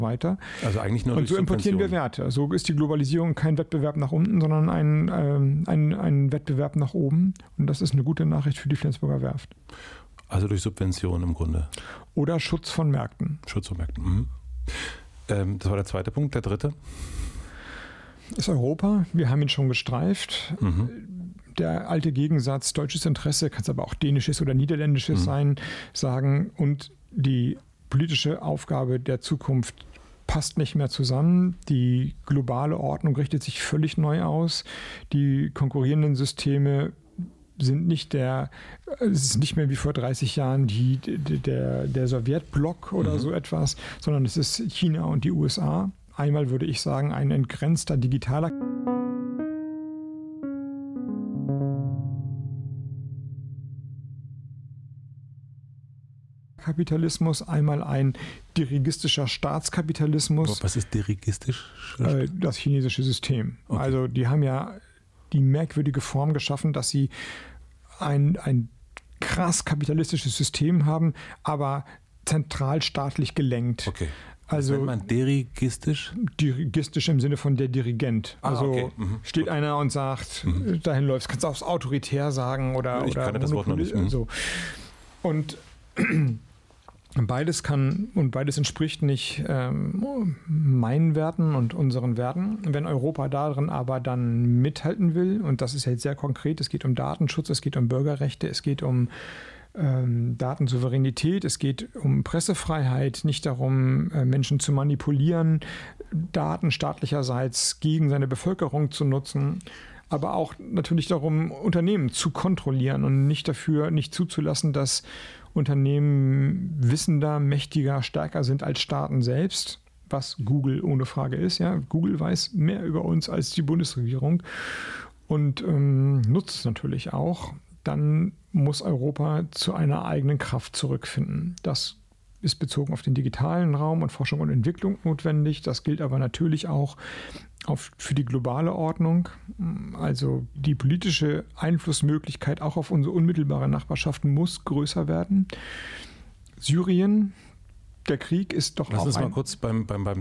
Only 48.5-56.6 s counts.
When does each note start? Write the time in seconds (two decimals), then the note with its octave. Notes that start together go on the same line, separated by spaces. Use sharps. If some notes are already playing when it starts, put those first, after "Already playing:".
Already playing: C#4
48.61 B3
48.87 B3
49.39 D#4
50.43 C#4
50.96 B3
51.08 G#3
51.35 C#3
51.48 C#3
51.61 C#3
51.74 B2
51.87 G#2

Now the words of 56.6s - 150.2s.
Kapitalismus, einmal ein dirigistischer Staatskapitalismus. Was ist dirigistisch? Äh, das chinesische System. Okay. Also die haben ja die merkwürdige Form geschaffen, dass sie ein, ein krass kapitalistisches System haben, aber zentralstaatlich gelenkt. Okay. Also nennt man dirigistisch? Dirigistisch im Sinne von der Dirigent. Ah, also okay. mhm. steht Gut. einer und sagt, mhm. dahin läuft. Kannst du auch autoritär sagen oder Ich oder kann das Wort noch nicht. Mhm. So. Und beides kann und beides entspricht nicht ähm, meinen Werten und unseren Werten. Wenn Europa darin aber dann mithalten will, und das ist jetzt sehr konkret, es geht um Datenschutz, es geht um Bürgerrechte, es geht um ähm, Datensouveränität, es geht um Pressefreiheit, nicht darum, äh, Menschen zu manipulieren, Daten staatlicherseits gegen seine Bevölkerung zu nutzen, aber auch natürlich darum, Unternehmen zu kontrollieren und nicht dafür, nicht zuzulassen, dass Unternehmen wissender, mächtiger, stärker sind als Staaten selbst was Google ohne Frage ist. Ja, Google weiß mehr über uns als die Bundesregierung und ähm, nutzt es natürlich auch. Dann muss Europa zu einer eigenen Kraft zurückfinden. Das ist bezogen auf den digitalen Raum und Forschung und Entwicklung notwendig. Das gilt aber natürlich auch auf, für die globale Ordnung. Also die politische Einflussmöglichkeit auch auf unsere unmittelbare Nachbarschaft muss größer werden. Syrien der Krieg ist doch Lass auch. uns mal kurz beim, beim, beim